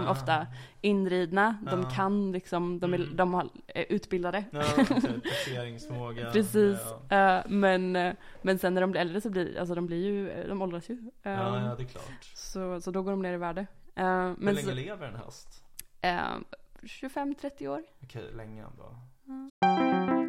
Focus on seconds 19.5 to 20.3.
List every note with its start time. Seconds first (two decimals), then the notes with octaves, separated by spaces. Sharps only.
19.62 F#3 G5
19.77 C4 E4
19.92 F#3
20.08 C4 E4